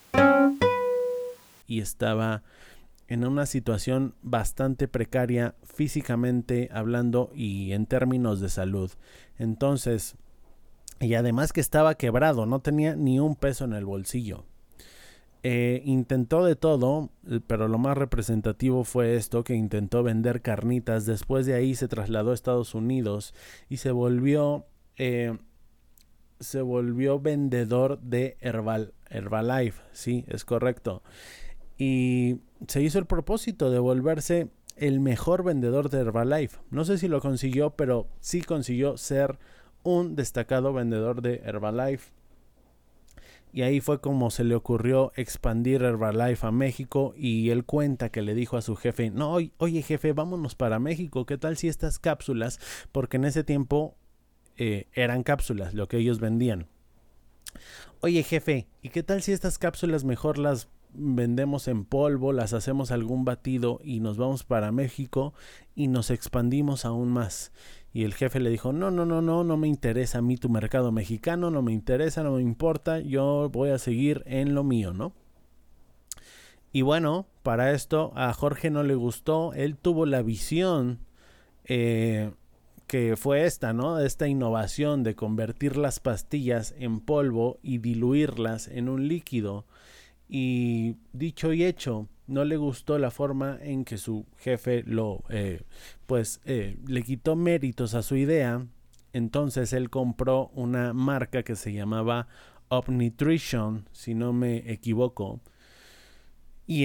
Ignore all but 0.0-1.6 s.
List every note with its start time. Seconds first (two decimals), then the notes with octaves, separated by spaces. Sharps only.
0.14 C4 C#4
0.62 B4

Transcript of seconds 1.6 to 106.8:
y estaba en una situación bastante precaria físicamente hablando y en términos de salud. Entonces, y además que estaba quebrado, no tenía ni un peso en el bolsillo. Eh, intentó de todo, eh, pero lo más representativo fue esto, que intentó vender carnitas. Después de ahí se trasladó a Estados Unidos y se volvió, eh, se volvió vendedor de Herbal, Herbalife, sí, es correcto. y se hizo el propósito de volverse el mejor vendedor de Herbalife. No sé si lo consiguió, pero sí consiguió ser un destacado vendedor de Herbalife. Y ahí fue como se le ocurrió expandir Herbalife a México y él cuenta que le dijo a su jefe, no, oye jefe, vámonos para México, ¿qué tal si estas cápsulas? Porque en ese tiempo eh, eran cápsulas, lo que ellos vendían. Oye jefe, ¿y qué tal si estas cápsulas mejor las vendemos en polvo, las hacemos algún batido y nos vamos para México y nos expandimos aún más. Y el jefe le dijo, no, no, no, no, no me interesa a mí tu mercado mexicano, no me interesa, no me importa, yo voy a seguir en lo mío, ¿no? Y bueno, para esto a Jorge no le gustó, él tuvo la visión eh, que fue esta, ¿no? Esta innovación de convertir las pastillas en polvo y diluirlas en un líquido y dicho y hecho, no le gustó la forma en que su jefe lo, eh, pues, eh, le quitó méritos a su idea. Entonces él compró una marca que se llamaba Up Nutrition, si no me equivoco. Y